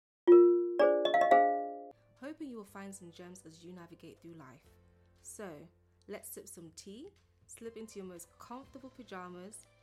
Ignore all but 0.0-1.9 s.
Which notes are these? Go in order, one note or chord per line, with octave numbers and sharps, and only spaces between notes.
F4 A#4
D4 G#4 C5 D5
D#5
F5
D#5
D4 G#4 C5 F5